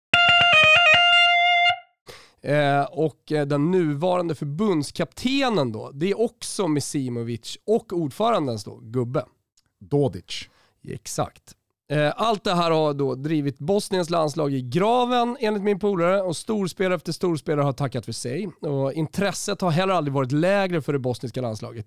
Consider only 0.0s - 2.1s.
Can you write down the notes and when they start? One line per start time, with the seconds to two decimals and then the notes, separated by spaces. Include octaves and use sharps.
0.14 F5
0.29 F5
0.41 F5
0.53 D#5
0.64 D#5
0.76 F5
0.86 D#5
0.94 F5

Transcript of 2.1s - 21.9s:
Eh, och eh, den nuvarande förbundskaptenen då, det är också Misimovic och ordförandens då, gubbe. Dodic. Exakt. Eh, allt det här har då drivit Bosniens landslag i graven enligt min polare och storspelare efter storspelare har tackat för sig. Och intresset har heller aldrig varit lägre för det bosniska landslaget.